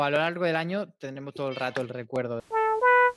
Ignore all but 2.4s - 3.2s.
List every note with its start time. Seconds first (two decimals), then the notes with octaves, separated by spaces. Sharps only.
2.52 A4
2.81 B4